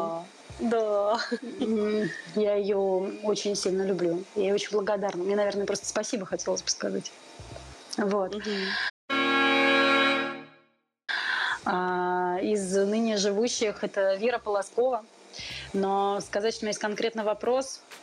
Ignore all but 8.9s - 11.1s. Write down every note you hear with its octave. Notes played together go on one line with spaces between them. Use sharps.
A#2 D#3 C#4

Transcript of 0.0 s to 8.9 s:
Да. Я ее очень сильно люблю. Я ей очень благодарна. Мне, наверное, просто спасибо хотелось бы сказать. Вот.